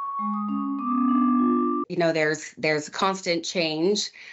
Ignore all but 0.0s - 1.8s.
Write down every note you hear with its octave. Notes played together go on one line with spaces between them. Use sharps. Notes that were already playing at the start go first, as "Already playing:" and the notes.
Already playing: C#6
G#3
D#6
C#4
B3 D6
D4
F4